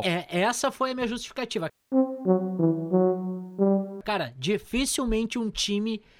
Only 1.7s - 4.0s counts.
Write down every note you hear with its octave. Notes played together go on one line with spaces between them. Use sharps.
C4
F#3
E3
F#3
G3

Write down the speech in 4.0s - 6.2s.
Cara, dificilmente um time